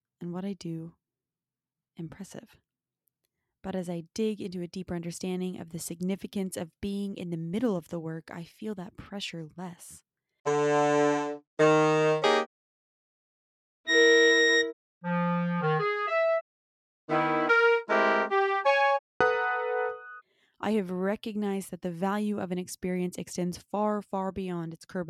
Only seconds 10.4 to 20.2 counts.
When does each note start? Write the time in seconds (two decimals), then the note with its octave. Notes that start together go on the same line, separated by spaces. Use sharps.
10.46 D3
11.59 D#3
12.23 A#3 C#4 D#4 G4 G#4
13.87 E4 A#4 A#6
15.04 F3
15.62 D#3
15.80 G#4
16.08 E5
17.10 D#3 B3 E4
17.49 A#4
17.89 G#3 A3 C4 E4 G4 A#4
18.31 G4
18.65 C#5 G#5
19.20 A4 B4 F#5 A#5 D#6 F#6